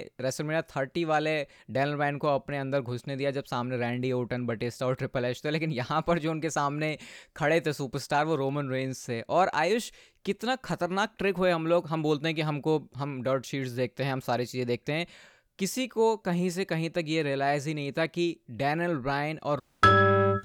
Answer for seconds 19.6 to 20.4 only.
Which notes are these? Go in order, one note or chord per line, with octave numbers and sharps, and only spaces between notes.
G#2 G3 E6 G#6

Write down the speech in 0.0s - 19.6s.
रेसलमेनिया थर्टी वाले डैनल ब्रायन को अपने अंदर घुसने दिया जब सामने रैंडी ओटन बटेस्टा और ट्रिपल एच थे। लेकिन यहाँ पर जो उनके सामने खड़े थे सुपरस्टार वो रोमन रेंस थे। और आयुष कितना खतरनाक ट्रिक हुए हम लोग हम बोलते हैं कि हमको हम डॉट शीट्स देखते हैं हम सारी चीज़ें देखते हैं। किसी को कहीं से कहीं तक ये रियलाइज़ ही नहीं था कि डैनल ब्रायन और